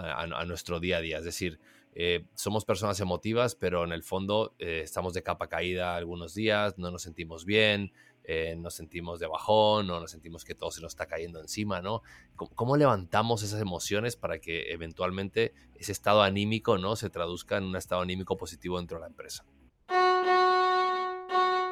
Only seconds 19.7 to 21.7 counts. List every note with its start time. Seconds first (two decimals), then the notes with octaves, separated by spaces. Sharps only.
19.90 F#4
20.25 F#4
21.31 F#4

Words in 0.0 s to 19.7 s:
A, nuestro día a día. Es decir, eh, somos personas emotivas, pero en el fondo eh, estamos de capa caída algunos días, no nos sentimos bien, eh, nos sentimos de bajón o nos sentimos que todo se nos está cayendo encima, ¿no? ¿Cómo, levantamos esas emociones para que eventualmente ese estado anímico, ¿no? Se traduzca en un estado anímico positivo dentro de la empresa.